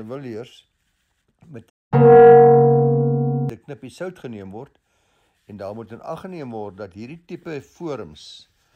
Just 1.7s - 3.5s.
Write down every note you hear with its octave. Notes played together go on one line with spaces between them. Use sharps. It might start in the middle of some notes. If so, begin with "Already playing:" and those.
C#3 A#3 B3